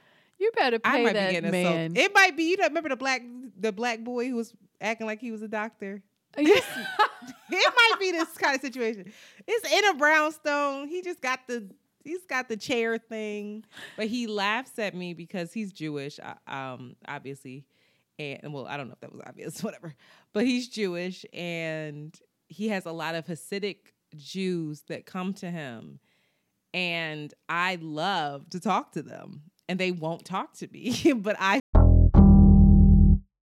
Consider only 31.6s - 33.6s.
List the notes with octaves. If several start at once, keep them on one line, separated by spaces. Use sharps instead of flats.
E1
F1 D#2 G3